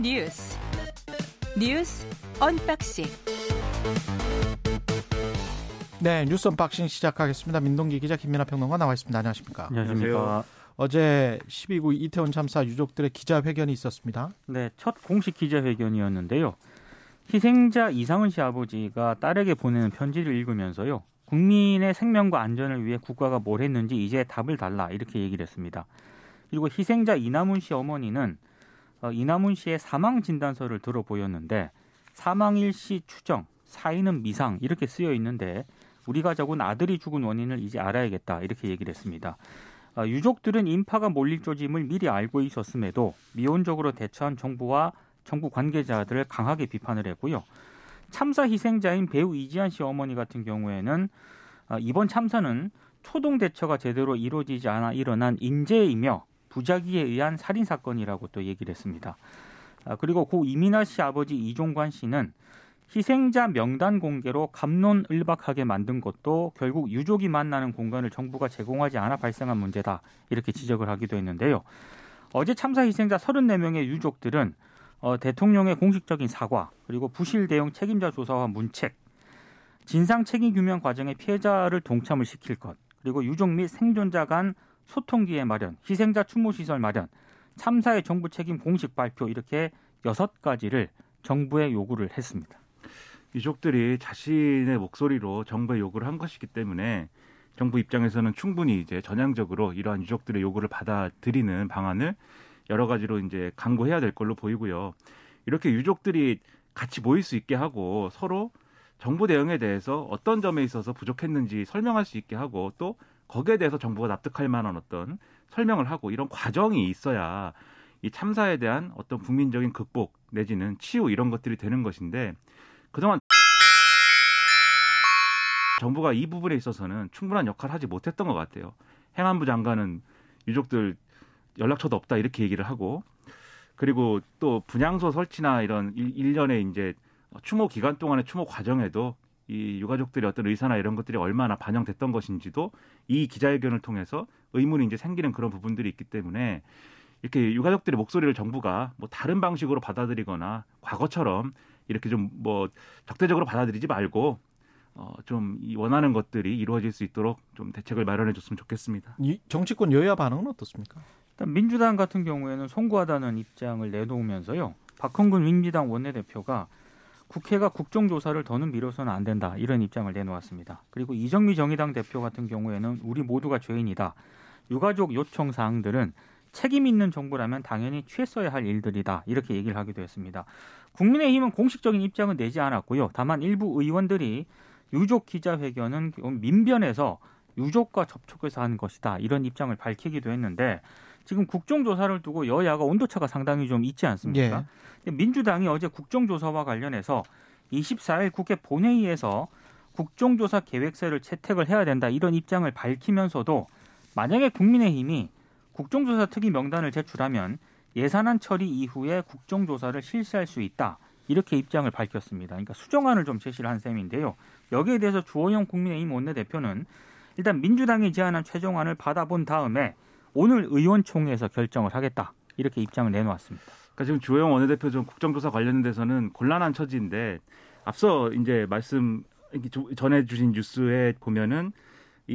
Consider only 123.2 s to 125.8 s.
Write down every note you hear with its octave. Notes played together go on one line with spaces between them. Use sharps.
E6 F6 G#6 C7 D#7 E7
E6 F#6 G#6 A#6 C7 D7
C#7
A6 D7
C#6